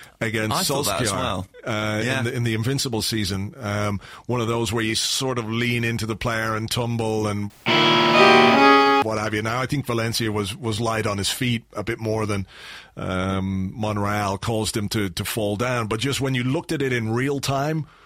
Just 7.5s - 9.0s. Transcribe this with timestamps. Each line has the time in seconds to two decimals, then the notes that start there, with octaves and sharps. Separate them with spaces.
7.68 A#2 D#3 E4
8.14 F#4 G4 D#5
8.54 C#4 G#4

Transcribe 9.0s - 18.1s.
what have you. Now, I think Valencia was, was light on his feet a bit more than um, Monreal caused him to, to fall down. But just when you looked at it in real time